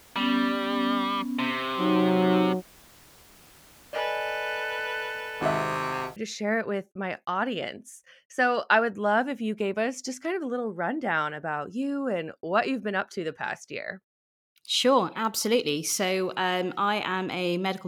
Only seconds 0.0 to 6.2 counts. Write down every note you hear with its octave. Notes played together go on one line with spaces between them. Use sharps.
G3 B3 C#4
C3
F#3 D#4
A4 B4 D5 D#5 G#5
G#1 C3 E5